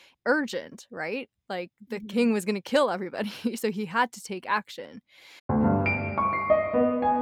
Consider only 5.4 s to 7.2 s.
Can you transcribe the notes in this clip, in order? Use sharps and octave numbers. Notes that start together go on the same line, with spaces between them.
D2
G2
D7
C#6
C7
D#5
B3
G#5